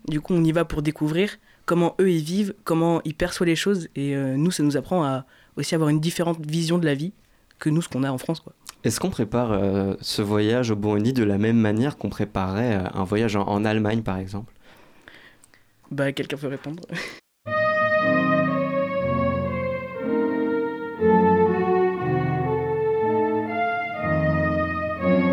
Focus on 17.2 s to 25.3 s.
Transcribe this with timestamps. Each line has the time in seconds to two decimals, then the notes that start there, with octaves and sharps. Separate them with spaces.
17.49 D#5
17.98 D#3 F#3 C4
18.48 C#5
18.98 F2 C3 F#3 A#3
19.48 C5
19.98 C#3 A3 C4 D#4 A#4
20.98 F#2 F3 A3 A4
21.48 F#4
21.98 F2 C3 D#3 F#4
22.48 A4
22.98 A2 A3 D#4
23.48 F5
23.98 F2 D#3 A3 D#5
24.98 F#2 F3 C4 C#5